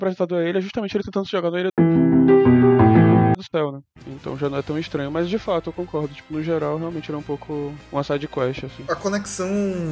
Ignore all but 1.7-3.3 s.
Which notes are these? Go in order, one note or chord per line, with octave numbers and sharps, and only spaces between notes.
E3
C3
C3
G4
B2
G4
A2
E3
E3